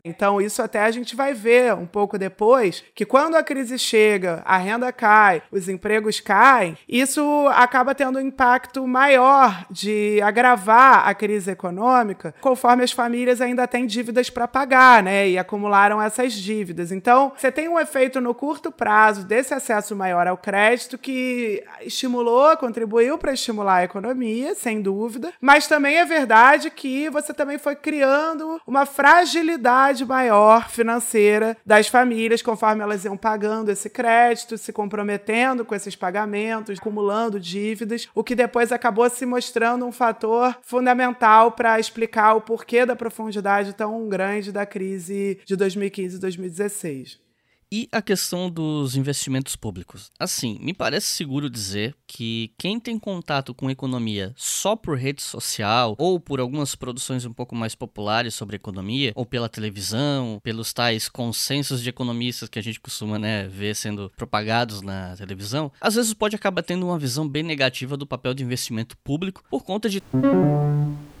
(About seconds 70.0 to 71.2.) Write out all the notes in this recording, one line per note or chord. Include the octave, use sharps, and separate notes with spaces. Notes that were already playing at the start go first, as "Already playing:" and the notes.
C3
C#4
F#3
D3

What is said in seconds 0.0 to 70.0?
Então, isso até a gente vai ver um pouco depois que quando a crise chega, a renda cai, os empregos caem, isso acaba tendo um impacto maior de agravar a crise econômica, conforme as famílias ainda têm dívidas para pagar, né? E acumularam essas dívidas. Então, você tem um efeito no curto prazo desse acesso maior ao crédito que estimulou, contribuiu para estimular a economia, sem dúvida, mas também é verdade que você também foi criando uma fragilidade maior financeira das famílias conforme elas iam pagando esse crédito, se comprometendo com esses pagamentos, acumulando dívidas, o que depois acabou se mostrando um fator fundamental para explicar o porquê da profundidade tão grande da crise de 2015 e 2016. E a questão dos investimentos públicos? Assim, me parece seguro dizer que quem tem contato com economia só por rede social ou por algumas produções um pouco mais populares sobre economia, ou pela televisão, pelos tais consensos de economistas que a gente costuma né, ver sendo propagados na televisão, às vezes pode acabar tendo uma visão bem negativa do papel de investimento público por conta de